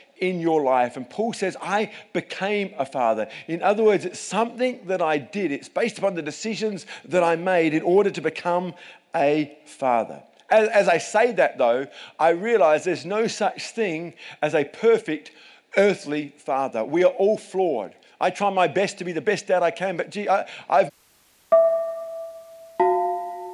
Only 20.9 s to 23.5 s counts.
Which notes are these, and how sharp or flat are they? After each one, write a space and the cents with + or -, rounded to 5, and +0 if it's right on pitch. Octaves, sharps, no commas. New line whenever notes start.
E5 +0 D6 +0
F#4 -15 F5 +0 A5 +25